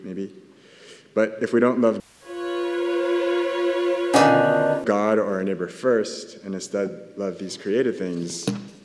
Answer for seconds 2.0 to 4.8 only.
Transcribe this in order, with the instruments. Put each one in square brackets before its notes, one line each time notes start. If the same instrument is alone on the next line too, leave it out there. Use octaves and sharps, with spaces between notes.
[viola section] F4 B4 C#5
[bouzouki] B2 D3 D#3 [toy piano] C#4 D4 F5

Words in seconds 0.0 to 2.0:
maybe. But if we don't love